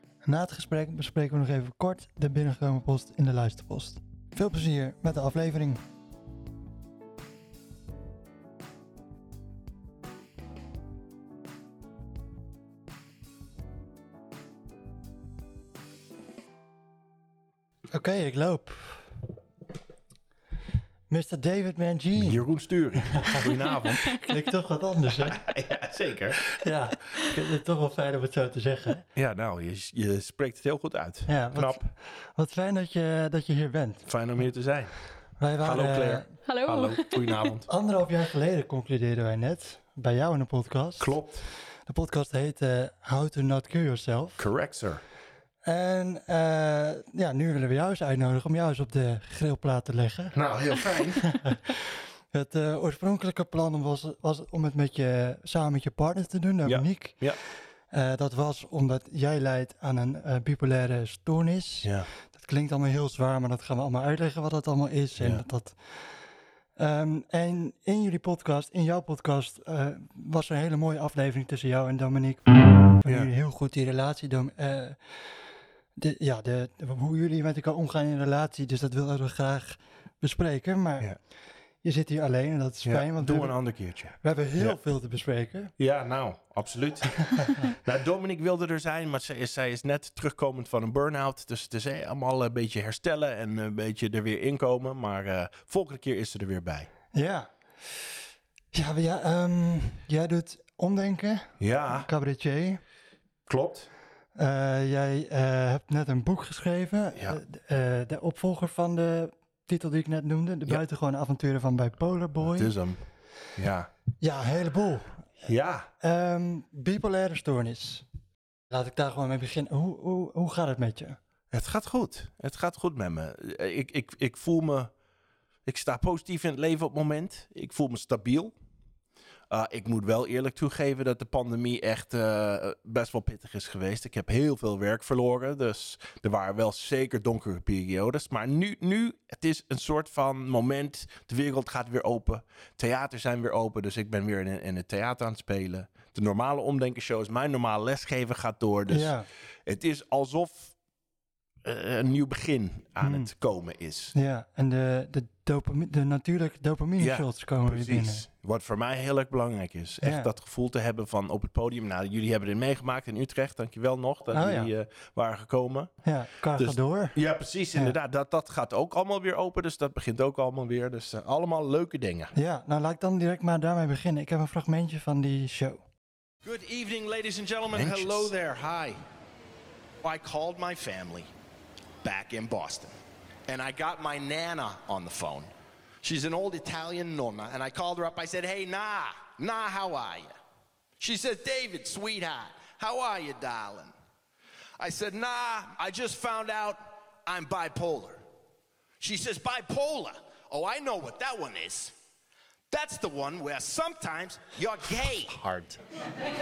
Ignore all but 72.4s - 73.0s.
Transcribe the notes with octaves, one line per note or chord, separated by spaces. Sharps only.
B2
C3
G2